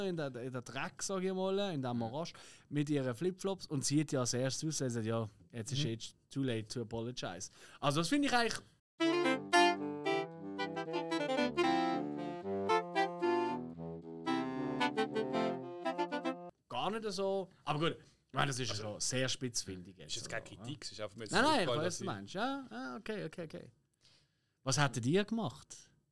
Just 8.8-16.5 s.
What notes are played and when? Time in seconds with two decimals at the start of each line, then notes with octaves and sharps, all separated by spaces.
9.00 D3 E4
9.12 F4
9.24 G2 C4 E4
9.53 G2 D4 F4
9.79 D3
10.05 E3 E4 G4
10.32 G2
10.58 E3 G4 B4
10.76 E4 G4
10.85 E3
10.93 D4 F4
11.11 D3 E4
11.20 D4
11.29 C4
11.37 D2 B3 D4
11.58 F4
11.64 F3 C4 E4
11.90 D2
12.17 F3
12.43 G2
12.69 F3 F4 A4
12.95 F3 E4 G4
13.22 B2 D4 F4
13.48 E2
13.74 E2
14.01 E2
14.27 C3 C4 E4
14.53 D2
14.80 D2 B3 D4
14.97 A3 C4
15.06 C3
15.16 A3
15.32 F3 A3 C4
15.59 F3
15.85 F3 C4 E4
15.98 D4 F4
16.11 F3 B3 D4
16.25 C4 E4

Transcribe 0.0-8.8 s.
Ja. In, der, in der Dreck, sage ich mal, in dem Morasch, mit ihren Flipflops und sieht ja als erstes aus, und sagt, ja, jetzt ist jetzt too late to apologize. Also, das finde ich eigentlich